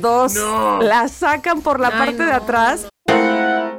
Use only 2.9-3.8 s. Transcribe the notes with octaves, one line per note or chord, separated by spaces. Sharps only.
G#3 A3 C4 E4 F4 A#4 F#5